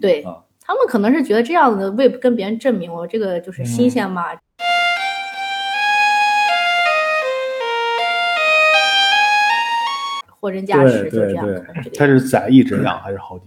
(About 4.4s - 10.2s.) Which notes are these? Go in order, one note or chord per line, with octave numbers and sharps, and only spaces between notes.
F5
G5
G5
G#5
F5
D#5
C5
A#4
F5
D#5
G5
G#5
A#5
C#6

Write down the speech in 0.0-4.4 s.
对啊他们可能是觉得这样子为跟别人证明我这个就是新鲜嘛，